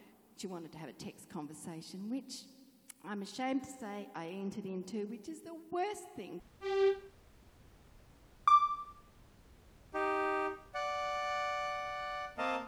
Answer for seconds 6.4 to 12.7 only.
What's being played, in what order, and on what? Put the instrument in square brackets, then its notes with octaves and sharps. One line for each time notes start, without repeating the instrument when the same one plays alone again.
[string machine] G4
[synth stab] D6
[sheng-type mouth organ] D#4 G4
D5 F#5
A#3 C4 A#4 D#5 F5 A5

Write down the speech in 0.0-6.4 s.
She wanted to have a text conversation, which I'm ashamed to say I entered into, which is the worst thing